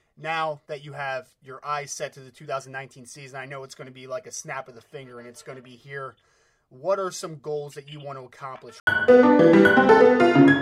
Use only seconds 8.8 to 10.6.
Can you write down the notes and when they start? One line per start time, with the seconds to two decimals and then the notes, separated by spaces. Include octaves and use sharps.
8.87 F#6
9.08 B3
9.23 D4
9.39 E3
9.53 G3
9.65 F#6
9.77 C4
9.89 A4
10.00 B3
10.20 F4
10.35 C#3
10.48 G#6